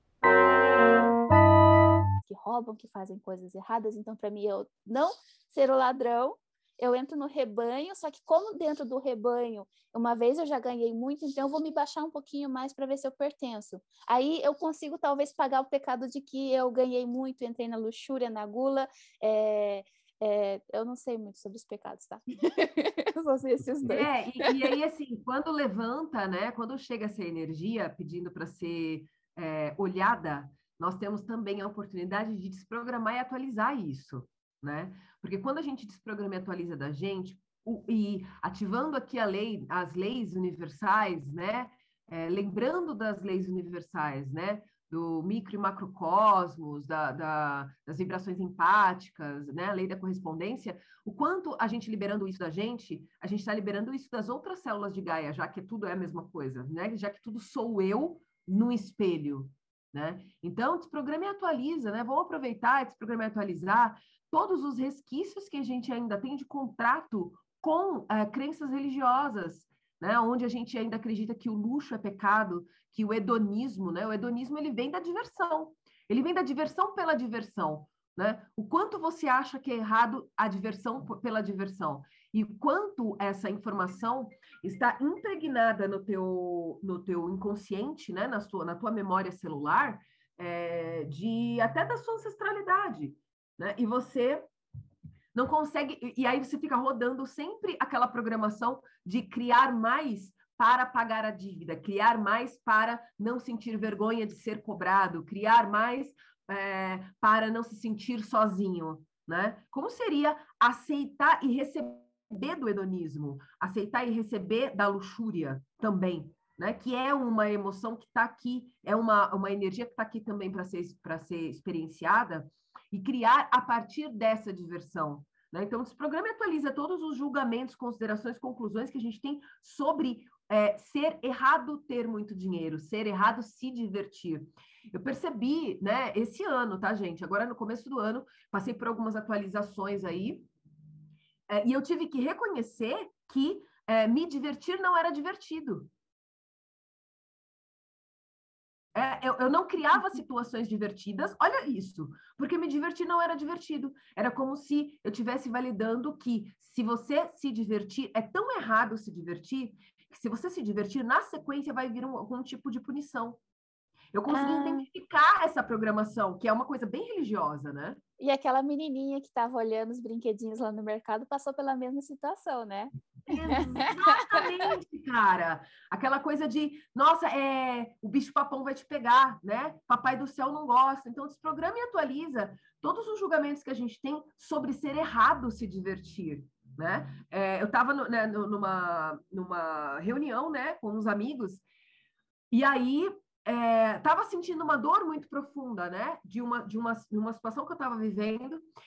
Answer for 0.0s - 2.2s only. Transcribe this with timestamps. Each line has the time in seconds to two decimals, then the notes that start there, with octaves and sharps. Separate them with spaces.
0.24 F#2 C4 A#5 C6 B6
0.77 A#3
1.30 G2 E4 D#5 A5 B5